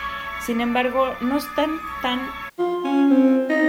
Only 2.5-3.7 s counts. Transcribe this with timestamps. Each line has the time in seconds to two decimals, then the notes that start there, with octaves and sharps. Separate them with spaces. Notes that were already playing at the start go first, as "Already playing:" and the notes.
2.59 F4
2.84 C#4
3.10 C4
3.49 D#4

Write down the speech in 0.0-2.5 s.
Sin embargo, no están tan